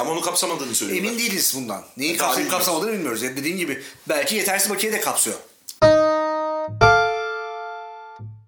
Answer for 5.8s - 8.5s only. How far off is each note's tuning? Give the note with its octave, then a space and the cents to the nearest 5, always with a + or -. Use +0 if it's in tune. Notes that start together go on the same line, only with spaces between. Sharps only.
D#4 +0 D#6 +0
A4 +0 F5 +0 D6 +0